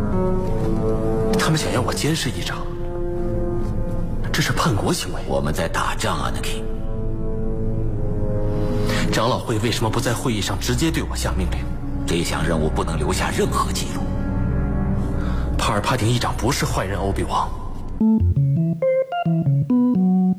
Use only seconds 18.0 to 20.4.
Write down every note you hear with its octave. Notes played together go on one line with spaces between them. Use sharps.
A3
F2
C#3
E3
C5
F5
E3
C#3
B3
F#3